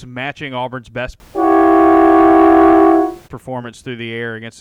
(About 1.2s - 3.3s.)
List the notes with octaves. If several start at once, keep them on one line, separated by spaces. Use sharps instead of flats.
E4 F4 G4 C#5 F#5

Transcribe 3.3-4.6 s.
performance through the air against